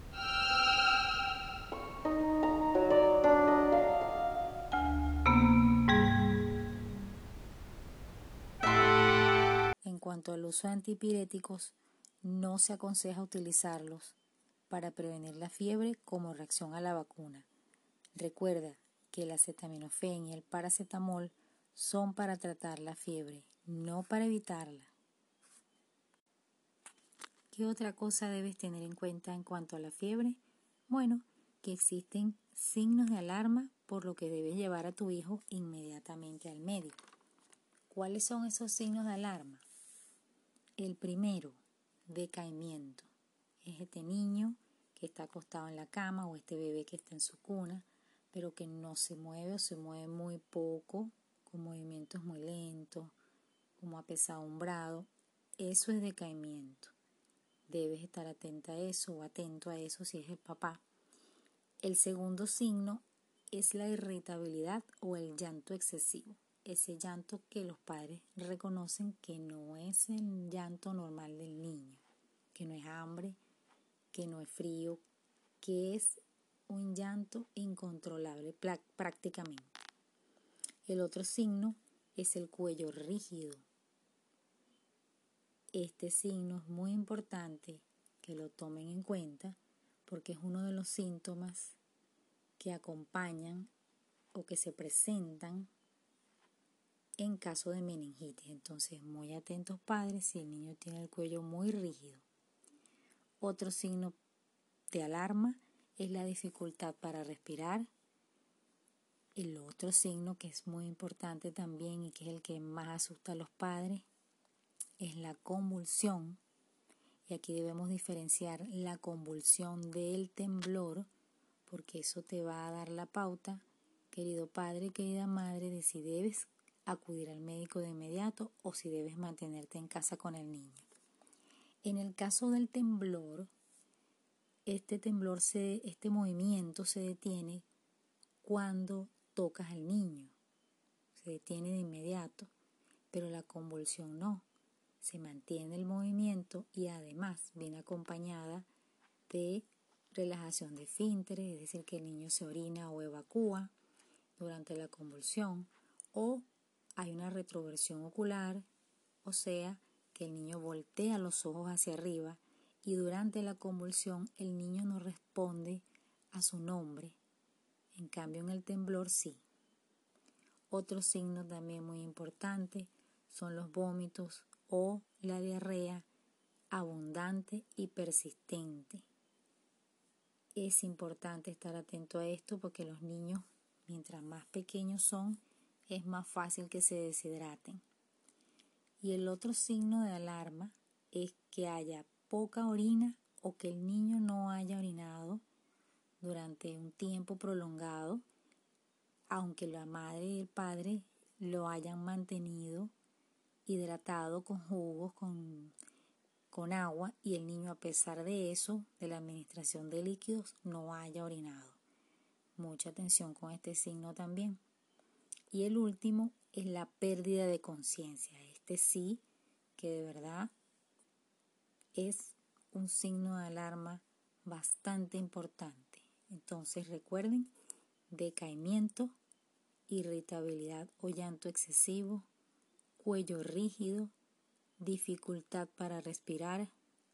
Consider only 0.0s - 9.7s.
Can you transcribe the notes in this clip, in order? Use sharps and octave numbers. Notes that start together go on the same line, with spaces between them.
G5 E6 F6
C#6
D#4
A#5
F#3
D5
D4
D#5
F5
F5
D2 G#5
C3 A#3 B3
G#2 G3 G#4
A2 G4 A4 E5 F#5 C6